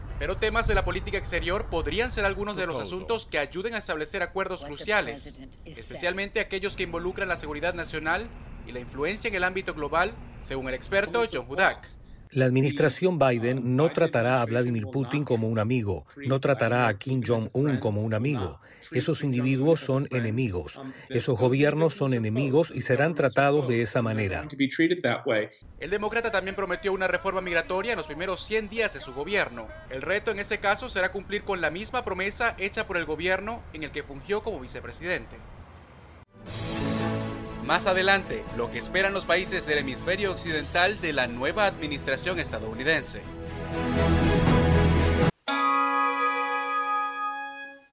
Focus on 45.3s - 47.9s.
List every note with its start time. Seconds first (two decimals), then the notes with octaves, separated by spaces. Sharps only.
45.48 C#4 B4 G#5 D#6 D7